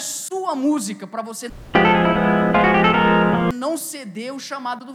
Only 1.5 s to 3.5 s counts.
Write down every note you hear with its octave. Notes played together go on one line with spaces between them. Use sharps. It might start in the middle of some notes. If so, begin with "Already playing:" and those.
F3 G#3 B3 G4
A4
G#4
E4
F3 G#3 B3
F3 G#3 B3 F4
F#4
G4
A4
F3 G#3 B3 A#4
F3 A#3